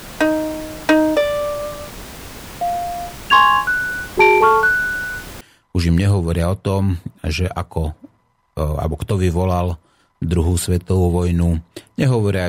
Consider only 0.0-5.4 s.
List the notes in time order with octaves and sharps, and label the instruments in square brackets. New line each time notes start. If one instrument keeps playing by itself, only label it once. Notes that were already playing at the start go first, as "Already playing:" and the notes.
[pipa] D#4
D#4
D5
[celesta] F5
G#5 C6 C#6 G#6 F7
F#6
F#4 G#4 A5 D7
A4 A5 C#6 F6
F#6